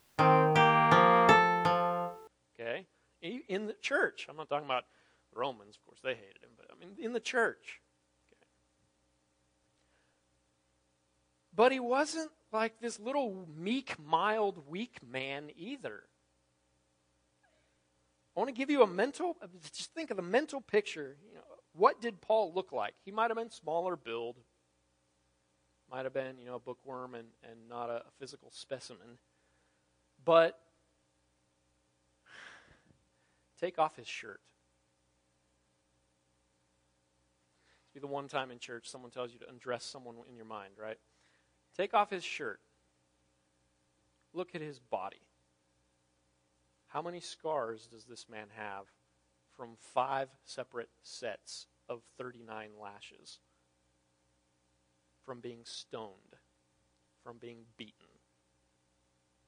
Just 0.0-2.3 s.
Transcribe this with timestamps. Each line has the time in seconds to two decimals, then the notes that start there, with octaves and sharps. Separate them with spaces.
0.19 D#3 C4
0.56 A#3 G4
0.91 F3
1.29 A4
1.65 F3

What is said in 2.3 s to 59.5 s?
Okay? In the church. I'm not talking about Romans, of course, they hated him, but I mean, in the church. Okay. But he wasn't like this little meek, mild, weak man either. I want to give you a mental, just think of the mental picture. You know, what did Paul look like? He might have been smaller build, might have been, you know, a bookworm and, and not a, a physical specimen. But take off his shirt. Be the one time in church someone tells you to undress someone in your mind, right? Take off his shirt. Look at his body. How many scars does this man have from five separate sets of 39 lashes? From being stoned, from being beaten.